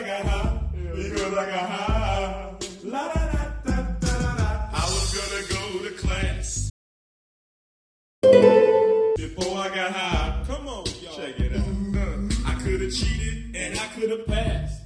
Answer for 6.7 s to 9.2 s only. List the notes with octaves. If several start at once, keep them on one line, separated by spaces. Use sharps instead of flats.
C5
B4
A4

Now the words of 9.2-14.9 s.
before I got high. Come on, y'all. Check it out. I could have cheated and I could have passed,